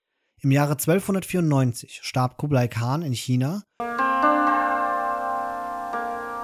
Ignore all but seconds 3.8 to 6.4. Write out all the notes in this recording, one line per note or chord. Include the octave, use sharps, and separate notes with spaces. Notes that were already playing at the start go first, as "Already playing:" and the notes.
Already playing: A#3
C4
D4
C4
A#3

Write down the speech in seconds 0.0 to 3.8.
Im Jahre 1294 starb Kublai Khan in China